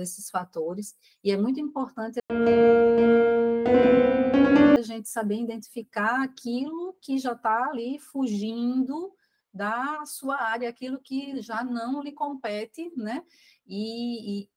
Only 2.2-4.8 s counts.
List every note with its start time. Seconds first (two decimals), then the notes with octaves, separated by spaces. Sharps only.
2.30 A#3
2.46 A#3
2.98 A#3
3.66 B3
3.74 C4
3.83 B3
4.34 C#4
4.45 C#4
4.56 D4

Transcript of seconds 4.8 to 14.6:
a gente saber identificar aquilo que já está ali fugindo da sua área, aquilo que já não lhe compete, né, e,